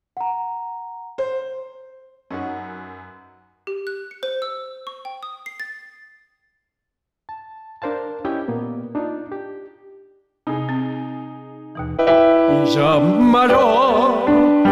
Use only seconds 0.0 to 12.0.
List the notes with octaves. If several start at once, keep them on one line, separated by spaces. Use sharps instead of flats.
F#5 A#5
C5
F#2 C#4 D#4 F#4 B4 F#5
G4
F#6
C#7
C5
E6
C#6
G5
D#6
C7
A6
A5
D4 A#4 C5 F5 A5
C#4 E4 G4 D#5 E5 G5
A#2 A#3 B3
D4 D#4 F4
G4
C3 D#4 G#4
C4
D#2 B2 E3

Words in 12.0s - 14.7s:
llámalo,